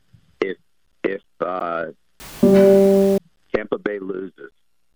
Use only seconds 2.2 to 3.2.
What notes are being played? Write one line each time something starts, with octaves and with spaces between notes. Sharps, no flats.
G3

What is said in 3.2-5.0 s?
Tampa Bay loses,